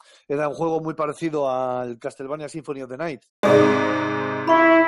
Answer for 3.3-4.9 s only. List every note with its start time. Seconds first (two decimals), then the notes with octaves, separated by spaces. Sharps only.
3.43 G#2 C3 G#3 G#4 D5
4.47 E4 B5 C#6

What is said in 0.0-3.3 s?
Era un juego muy parecido al Castlevania Symphony of the Night.